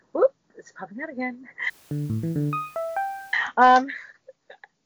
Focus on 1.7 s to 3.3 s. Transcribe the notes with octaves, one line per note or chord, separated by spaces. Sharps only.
D3
A2
E3
D3
D#6
E5
G5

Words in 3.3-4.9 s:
Um,